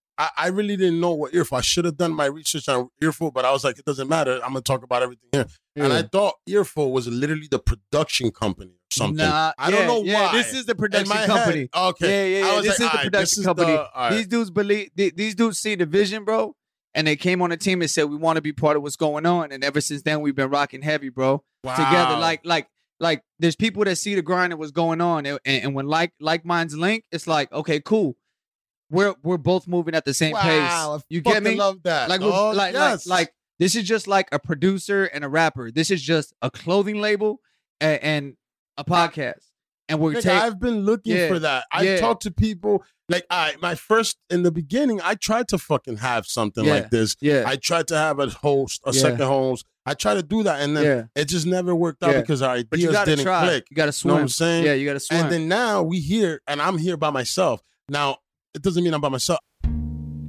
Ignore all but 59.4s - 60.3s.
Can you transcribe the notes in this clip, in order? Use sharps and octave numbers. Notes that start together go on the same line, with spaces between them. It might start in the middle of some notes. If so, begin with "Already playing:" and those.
D2 A#3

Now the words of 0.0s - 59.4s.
I, I really didn't know what earful. I should have done my research on earful, but I was like, it doesn't matter. I'm gonna talk about everything here. And I thought earful was literally the production company or something. Nah, I don't know yeah, why. This is the production company. head, okay. Yeah, yeah, yeah. This like, is the "Alright, production this is company. the- alright." These dudes believe th- these dudes see the vision, bro. And they came on the team and said, We want to be part of what's going on. And ever since then, we've been rocking heavy, bro. Wow. Together. Like, like, like there's people that see the grind and what's going on. And, and, and when like like minds link, it's like, okay, cool. We're we're both moving at the same wow, pace. You get me? Love that. Like, oh, like, yes. like, like, this is just like a producer and a rapper. This is just a clothing label and, and a podcast. And we're Nigga, taking. I've been looking Yeah, for that. I yeah. talked to people like I my first in the beginning. I tried to fucking have something Yeah. like this. Yeah, I tried to have a host, a second host. I tried to do that, and then yeah. it just never worked out Yeah. because our But you ideas gotta didn't try. click. You gotta You know swim. what I'm saying? Yeah, you gotta swim. And then now we here, and I'm here by myself. Now it doesn't mean I'm by myself.